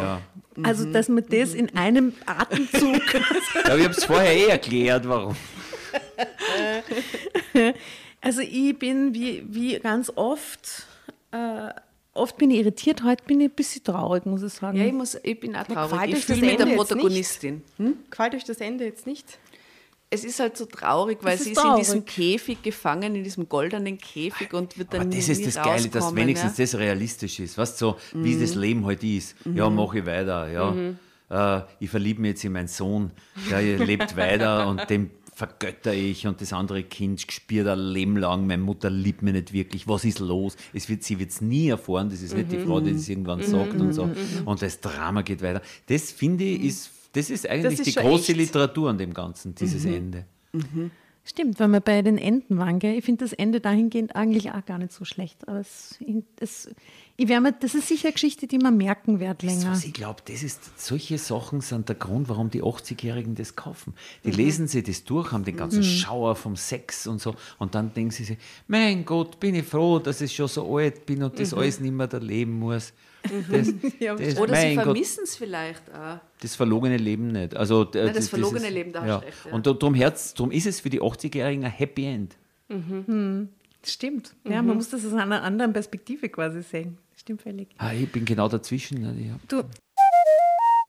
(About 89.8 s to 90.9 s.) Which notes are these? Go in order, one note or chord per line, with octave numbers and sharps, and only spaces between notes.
G5
F5
D#5
F5
A#5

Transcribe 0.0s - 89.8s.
So, ja. Also, dass man das in einem Atemzug Ja, ich habe es vorher eh erklärt, warum. Also ich bin wie, wie ganz oft, äh, oft bin ich irritiert, heute bin ich ein bisschen traurig, muss ich sagen. Ja, ich, muss, ich bin auch traurig. Ich fühle mich der Protagonistin. Hm? Gefällt euch das Ende jetzt nicht? Es ist halt so traurig, weil Es sie ist ist in diesem. Käfig gefangen, in diesem goldenen Käfig und wird dann Aber das nie ist das Geile, dass wenigstens ja. das realistisch ist. Weißt du, so, wie das Leben heute ist. Ja, mache ich weiter. Ja. Äh, ich verliebe mich jetzt in meinen Sohn. Ja, er lebt weiter und dem vergötter ich und das andere Kind spürt ein Leben lang, meine Mutter liebt mich nicht wirklich, was ist los? Es wird, sie wird es nie erfahren, das ist nicht die Frau, die das irgendwann sagt und so. Und das Drama geht weiter. Das finde ich, ist, das ist eigentlich ist die große echt. Literatur an dem Ganzen, dieses Ende. Stimmt, weil wir bei den Enden waren, gell? Ich finde das Ende dahingehend eigentlich auch gar nicht so schlecht. Aber es, es, ich mir, das ist sicher eine Geschichte, die man merken wird länger. Das, was ich glaube, das ist, solche Sachen sind der Grund, warum die 80-Jährigen das kaufen. Die mhm. lesen sich das durch, haben den ganzen mhm. Schauer vom Sex und so und dann denken sie sich, mein Gott, bin ich froh, dass ich schon so alt bin und das mhm. alles nicht mehr erleben muss. Das, ja, das, oder sie vermissen es vielleicht auch. Das verlogene Leben nicht. Also, Nein, das, das verlogene dieses, Leben, da ja. recht. Ja. Und darum, ist es für die 80-Jährigen ein Happy End. Mhm. Hm. Stimmt. Ja, mhm. man muss das aus einer anderen Perspektive quasi sehen. Stimmt völlig. Ah, ich bin genau dazwischen. Du,